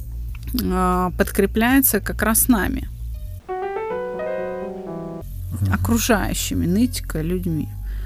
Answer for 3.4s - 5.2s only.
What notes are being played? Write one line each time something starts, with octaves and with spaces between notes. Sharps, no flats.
F#4
G4
A4
F#3 B4
F#3
D#5
C5
F#3
G3
E3